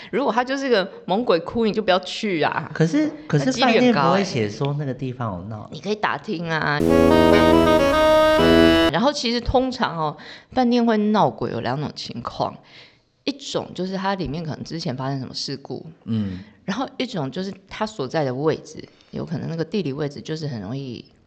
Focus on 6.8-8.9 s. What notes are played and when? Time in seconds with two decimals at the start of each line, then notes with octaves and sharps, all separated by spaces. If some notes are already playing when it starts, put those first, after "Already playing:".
Already playing: E2
6.89 C#4
7.10 D#4
7.32 G#3 D#4
7.52 E4
7.66 D#4
7.79 C#4
7.92 D#4
8.38 E2 E3 E4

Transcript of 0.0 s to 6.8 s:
如果他就是个猛鬼窟，你就不要去啊。可是可是饭店不会写说那个地方有闹，你可以打听啊。